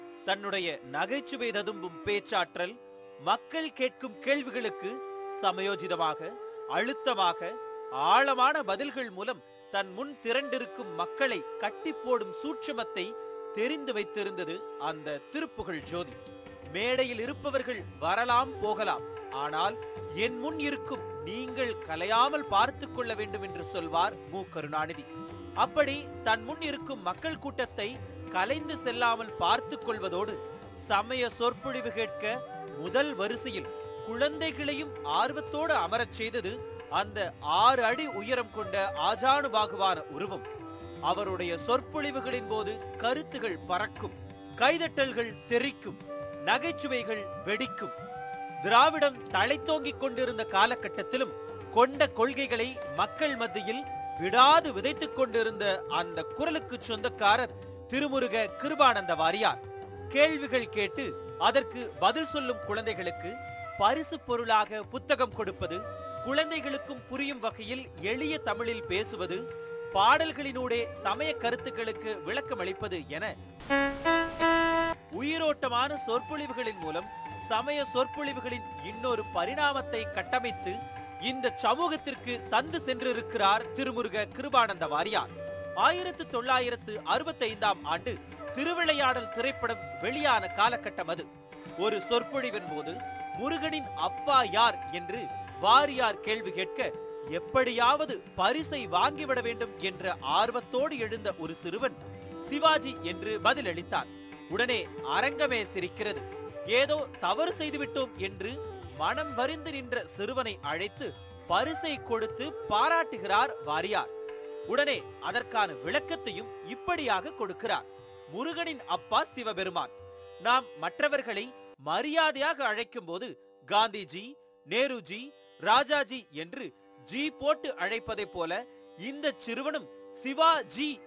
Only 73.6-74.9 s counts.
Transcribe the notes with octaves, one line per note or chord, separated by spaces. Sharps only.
C#4
E4
E4